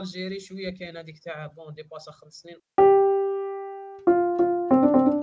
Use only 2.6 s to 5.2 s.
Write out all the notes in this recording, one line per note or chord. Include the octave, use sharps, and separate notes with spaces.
G4
F4
F4
C4
D4
C4
D4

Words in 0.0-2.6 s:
الجيري شوية كاين هذيك تاع bon dépassa خمس سنين